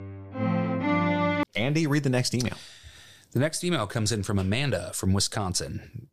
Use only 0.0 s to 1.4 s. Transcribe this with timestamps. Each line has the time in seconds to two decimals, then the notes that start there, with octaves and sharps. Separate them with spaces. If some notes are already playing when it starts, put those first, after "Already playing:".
Already playing: G2
0.34 A2 F3 C4
0.81 G2 F3 D4